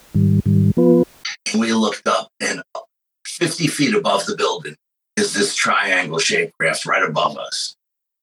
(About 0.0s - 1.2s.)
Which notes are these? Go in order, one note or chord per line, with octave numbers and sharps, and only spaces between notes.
G#2 D#3 G3
G#2 D#3 G3
F3 B3 F4 B4